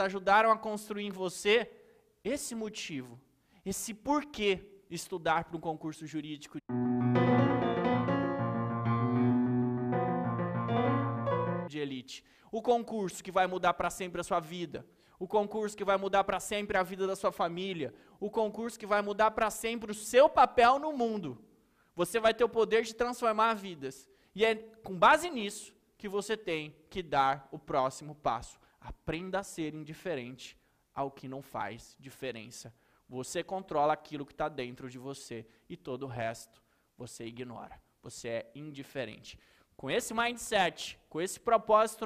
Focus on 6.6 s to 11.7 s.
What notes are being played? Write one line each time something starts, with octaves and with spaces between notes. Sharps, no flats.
B2
B2
B2
F3 B3
B3
A#2
C#4
F3 B3
F3 A#3
F3
B3
A#2
F3 C#4
F3
A#2
A#2
A#2
A#2
B2
B2
B2
B2
B2
B2
F3 B3
F3
A#2
F3
A#2
A#2 A#3
B3
A#2 C#4
A#2
A#2
C#5
F3 B4
F3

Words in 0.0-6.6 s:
ajudaram a construir em você esse motivo, esse porquê estudar para um concurso jurídico